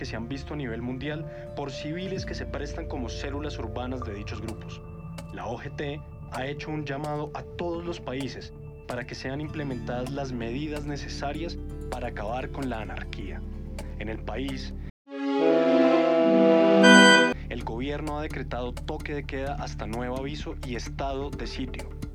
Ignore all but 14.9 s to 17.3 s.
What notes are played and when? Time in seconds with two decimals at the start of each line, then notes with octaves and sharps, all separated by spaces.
15.05 C#4 G#4
15.40 E3 C4 E4 F4
16.14 G3 B3
16.83 B4 G6